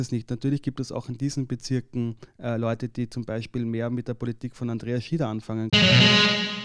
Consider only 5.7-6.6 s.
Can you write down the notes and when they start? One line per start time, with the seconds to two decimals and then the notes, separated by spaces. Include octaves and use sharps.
5.73 G#3
5.82 F#3
5.91 B2
6.00 G#3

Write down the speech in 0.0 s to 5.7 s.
es nicht. Natürlich gibt es auch in diesen Bezirken äh, Leute, die zum Beispiel mehr mit der Politik von Andreas Schieder anfangen